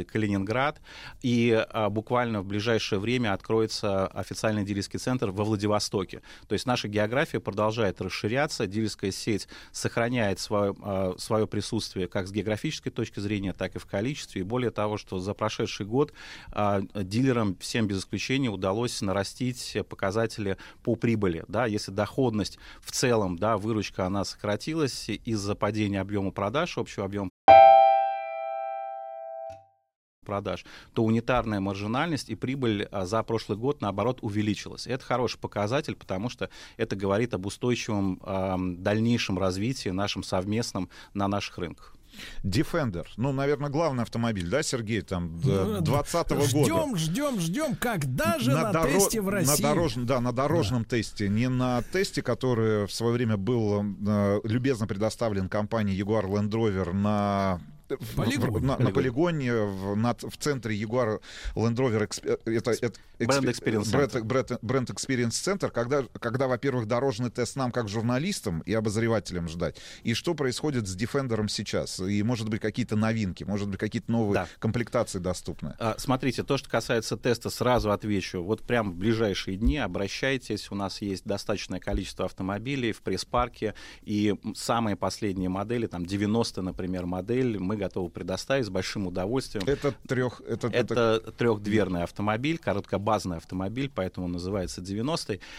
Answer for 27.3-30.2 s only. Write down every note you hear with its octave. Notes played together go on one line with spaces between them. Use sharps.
E5 G5